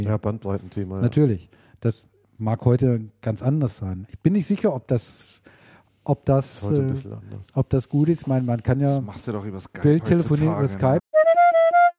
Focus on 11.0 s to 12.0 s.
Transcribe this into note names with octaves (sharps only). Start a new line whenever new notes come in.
D#5
E5
F5
E5
F5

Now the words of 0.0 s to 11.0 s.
Ja, Bandbreitenthema. Natürlich. Ja. Das mag heute ganz anders sein. Ich bin nicht sicher, ob das ob das, das äh, ob das gut ist. Ich meine, man kann ja das machst du doch über Skype Bildtelefonieren über Skype.